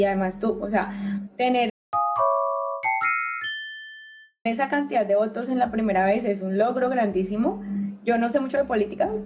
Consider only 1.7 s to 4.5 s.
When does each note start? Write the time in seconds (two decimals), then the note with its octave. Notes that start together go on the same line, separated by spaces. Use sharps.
1.93 F5 G#5 D#6
2.16 C#5 E5 B5 C#6 D6
2.83 G5 A5 C7 C#7
3.01 E6 F6 A#6 C7 C#7 D#7
3.41 A6 G7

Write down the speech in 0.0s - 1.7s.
además tú, o sea, tener